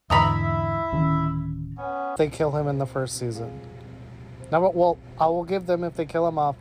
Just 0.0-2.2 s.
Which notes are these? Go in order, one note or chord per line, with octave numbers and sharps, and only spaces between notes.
E2 G#2 D3 E4 D#5 E5 A#5 B5
D1 D#3 C#4
B3 C#4